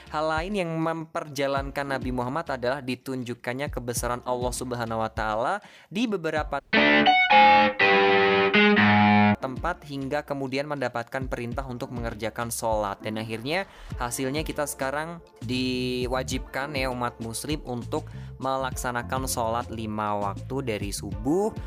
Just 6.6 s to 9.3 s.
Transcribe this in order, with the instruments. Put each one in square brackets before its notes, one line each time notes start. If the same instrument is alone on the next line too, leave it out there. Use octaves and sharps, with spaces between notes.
[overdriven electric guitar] A3 D4
F#5
C5 G#5
G4 B4
G#3
G#2